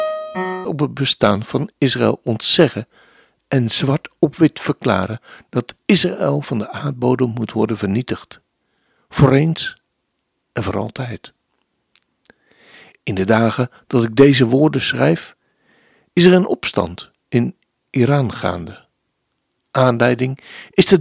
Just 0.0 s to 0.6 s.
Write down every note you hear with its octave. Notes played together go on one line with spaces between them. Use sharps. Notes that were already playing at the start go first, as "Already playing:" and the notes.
Already playing: D#5
F#3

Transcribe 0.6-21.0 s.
op het bestaan van Israël ontzeggen en zwart op wit verklaren dat Israël van de aardbodem moet worden vernietigd. Voor eens en voor altijd. In de dagen dat ik deze woorden schrijf, is er een opstand in Iran gaande. Aanleiding is de